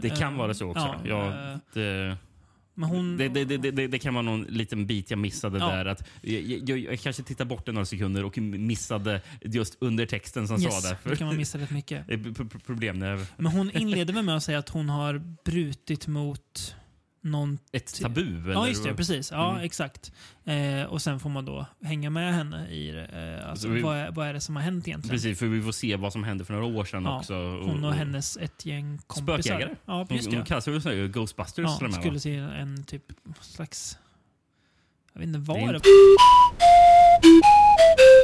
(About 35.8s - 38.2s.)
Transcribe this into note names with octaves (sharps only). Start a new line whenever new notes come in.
G4
B5
F5
E4
G#5
E5
C5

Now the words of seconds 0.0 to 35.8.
Det kan Eh, vara så också. Ja, Ja, eh, det, hon... det, det, det, det, kan vara någon liten bit jag missade Ja. där. Att jag, jag, jag kanske tittar bort det några sekunder och missade just under texten som yes, sa det. det kan man missa rätt mycket. Problem Men hon inleder med att säga att hon har brutit mot någon... ett tabu. Ja, eller just det. Precis. Ja, Mm. exakt. Eh, och sen får man då hänga med henne i. Eh, alltså, Så vi- vad, är, vad är det som har hänt egentligen? Precis, för vi får se vad som hände för några år sedan Ja, också. Hon och hennes ett gäng kompisar. Spökjägare. Ja, just det. kallas väl Ghostbusters? Ja, och med, skulle se en typ slags... Jag vet inte vad Det det, är en var.